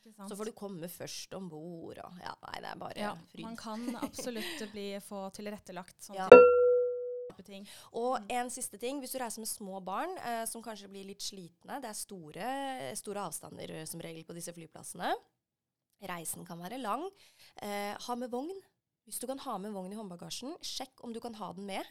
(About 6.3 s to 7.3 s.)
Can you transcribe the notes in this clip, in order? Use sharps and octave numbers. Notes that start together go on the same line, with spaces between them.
B4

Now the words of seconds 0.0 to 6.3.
Så får du komme først om bord og Ja, nei, det er bare ja, fryd. man kan absolutt bli, få tilrettelagt sånne Ja.